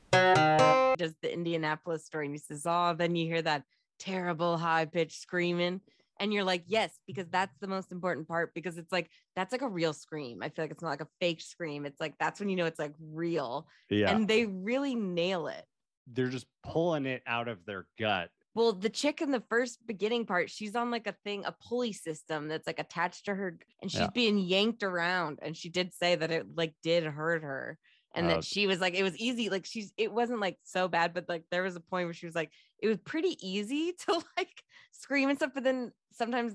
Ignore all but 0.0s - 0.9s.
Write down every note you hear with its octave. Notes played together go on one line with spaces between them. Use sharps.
F#3
D#3
C4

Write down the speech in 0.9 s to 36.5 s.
does the Indianapolis story, and he says, "Oh, then you hear that terrible high pitched screaming." And you're like, yes, because that's the most important part. Because it's like that's like a real scream. I feel like it's not like a fake scream. It's like that's when you know it's like real. yeah. And they really nail it. They're just pulling it out of their gut. Well, the chick in the first beginning part, she's on like a thing, a pulley system that's like attached to her, and she's Yeah. being yanked around. And she did say that it like did hurt her, and Oh. that she was like, it was easy. Like she's, it wasn't like so bad, but like there was a point where she was like, it was pretty easy to like scream and stuff. But then sometimes